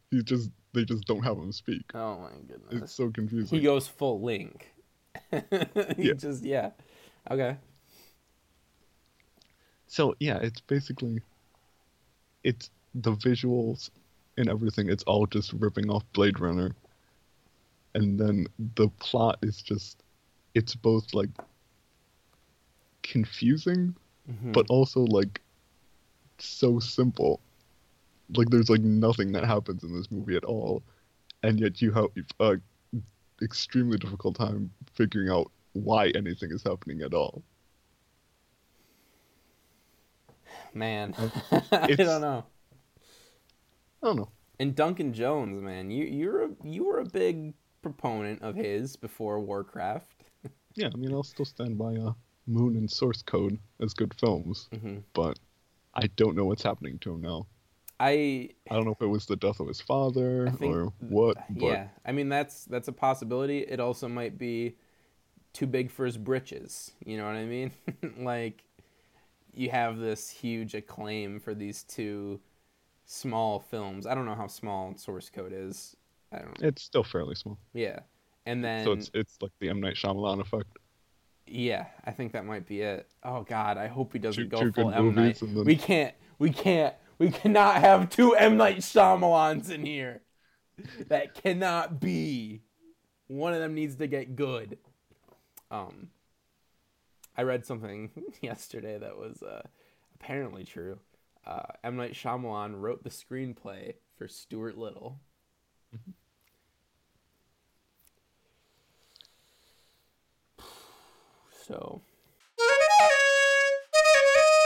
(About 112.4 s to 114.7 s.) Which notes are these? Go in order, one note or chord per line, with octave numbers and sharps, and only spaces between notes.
A#4
C#5
D#5
G#5
D#5
C#5
D#5
D#5
C#5
C#5
D#5